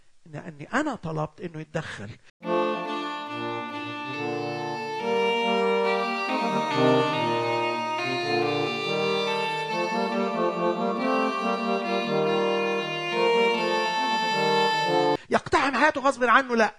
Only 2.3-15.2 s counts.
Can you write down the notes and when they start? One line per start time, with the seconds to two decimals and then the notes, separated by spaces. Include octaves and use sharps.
2.43 F3 A3 D4
2.87 D4
3.28 A#2 D4
3.72 A2 D4
3.83 A#2
4.04 C3
4.14 A#2 D3 A4
4.99 G3 A#3 A#4
5.43 G3 A#3
5.85 G4
6.27 A3 C4 D#4
6.39 G3 A#3
6.50 D#3 G3
6.71 C3 D#3 D4
7.13 A#2 D#4
7.99 C3 F4
8.20 A#2 D3
8.42 G4
8.84 D#3 G3
9.27 A4
9.69 F3 A3 A4
9.91 G3 A#3
10.12 G3 A#3 G4
10.33 F3 A3
10.55 F3 A3
10.76 G3 A#3
10.98 A3 C4 G4
11.40 G3 A#3
11.62 G3 A#3
11.83 G3 A#3 F4
12.04 D#3 G3
12.25 F4
13.12 F3 A3 A#4
13.33 G3 A#3
13.54 F3 A3 A4
13.97 A3 C4
14.07 G3 A#3
14.18 F3 A3
14.29 D#3 G3
14.82 D3 F3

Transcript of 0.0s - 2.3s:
ان إني أنا طلبت إنه يتدخل.